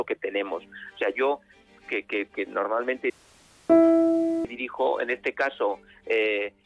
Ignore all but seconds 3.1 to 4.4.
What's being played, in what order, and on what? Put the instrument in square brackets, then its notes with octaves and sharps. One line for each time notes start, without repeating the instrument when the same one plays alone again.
[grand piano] E4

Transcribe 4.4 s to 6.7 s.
dirijo, en este caso eh,